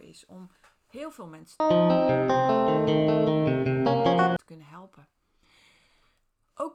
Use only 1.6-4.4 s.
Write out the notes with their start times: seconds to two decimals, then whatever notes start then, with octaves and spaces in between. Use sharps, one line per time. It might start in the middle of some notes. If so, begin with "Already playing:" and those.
Already playing: D#4
1.71 F3
1.90 C4
2.09 C3
2.30 C4
2.49 A3
2.68 D#3
2.88 D#3
3.08 A3
3.27 D#3
3.47 C3
3.66 C3
3.86 A#3 C#4
4.06 F3 C#4
4.19 F#4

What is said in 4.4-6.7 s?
te kunnen helpen. Ook